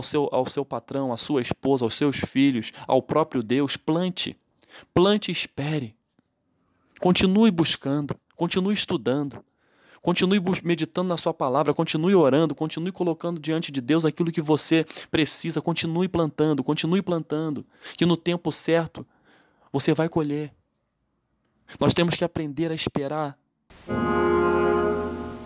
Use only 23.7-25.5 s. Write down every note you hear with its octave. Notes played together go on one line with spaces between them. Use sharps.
E1 D#2 F3 G#3